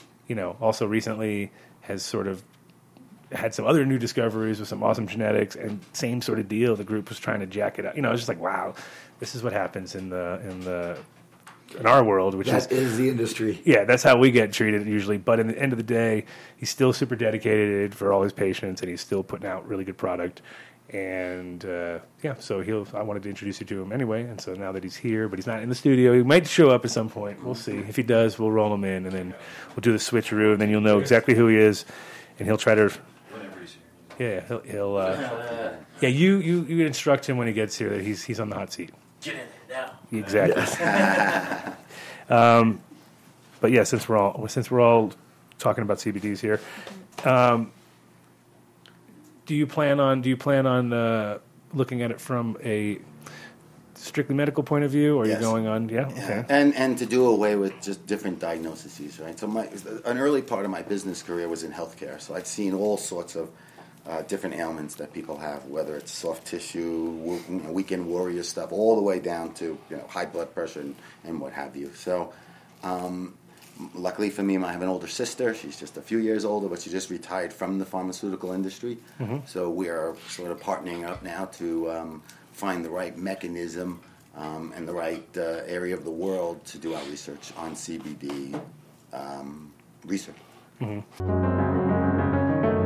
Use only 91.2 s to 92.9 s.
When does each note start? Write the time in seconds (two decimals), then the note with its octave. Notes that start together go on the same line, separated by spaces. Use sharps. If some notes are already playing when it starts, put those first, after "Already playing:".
Already playing: F#2 F#4
91.28 G#3
91.43 C4
91.58 C#3
91.74 F#4
91.89 G#3
92.03 C4
92.18 C#3
92.33 F#2 C#4
92.49 D#3
92.63 A3